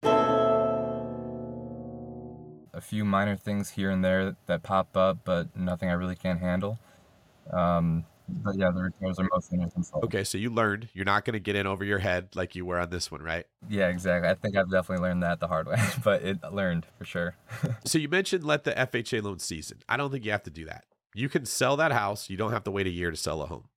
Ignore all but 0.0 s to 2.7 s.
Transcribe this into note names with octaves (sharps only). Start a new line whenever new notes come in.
D#2 B2 C4 A4 C#5 E5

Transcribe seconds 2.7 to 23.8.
A few minor things here and there that pop up, but nothing I really can't handle. Um, but yeah, the repairs are mostly under control. Okay, so you learned you're not going to get in over your head like you were on this one, right? Yeah, exactly. I think I've definitely learned that the hard way, but it learned for sure. so you mentioned let the FHA loan season. I don't think you have to do that. You can sell that house. You don't have to wait a year to sell a home.